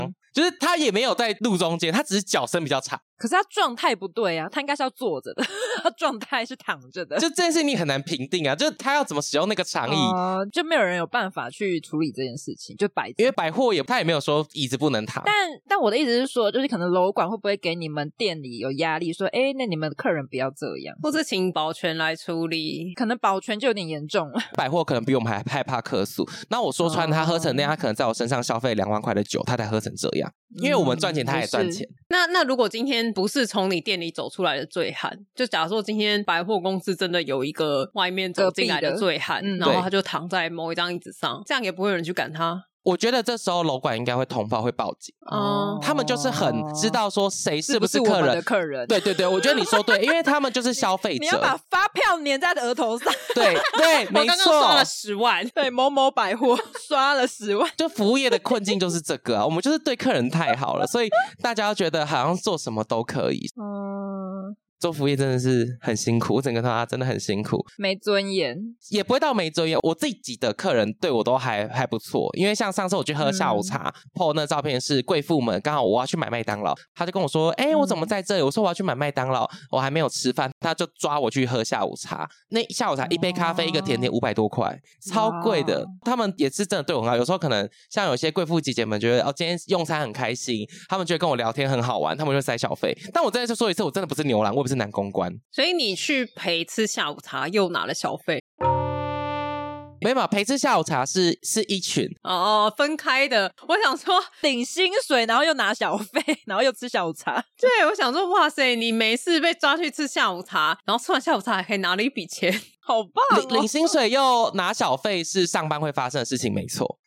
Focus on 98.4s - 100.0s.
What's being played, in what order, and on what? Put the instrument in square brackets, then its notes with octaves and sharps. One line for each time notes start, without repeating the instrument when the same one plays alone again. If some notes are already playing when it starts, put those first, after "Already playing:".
[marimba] F#2 C3 A#5 [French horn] D4 [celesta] C5